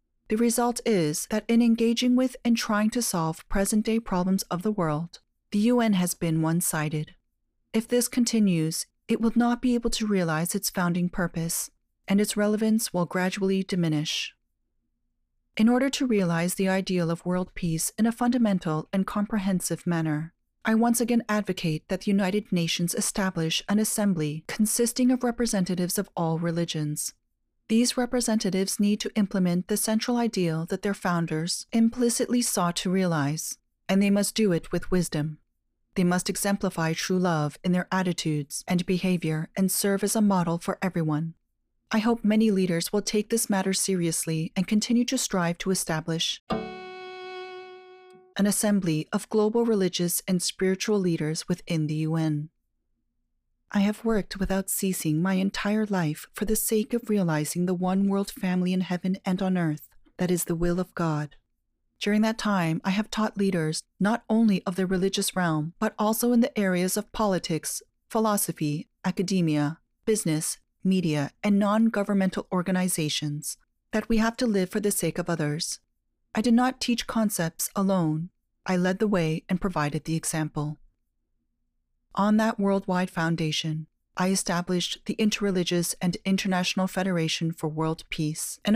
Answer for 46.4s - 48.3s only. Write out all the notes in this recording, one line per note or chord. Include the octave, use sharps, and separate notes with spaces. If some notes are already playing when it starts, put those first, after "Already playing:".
A2 D3 F#3 F#4